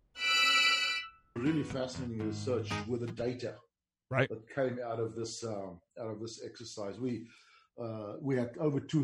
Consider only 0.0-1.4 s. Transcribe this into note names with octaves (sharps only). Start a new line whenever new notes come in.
E6 F#6 B6 D7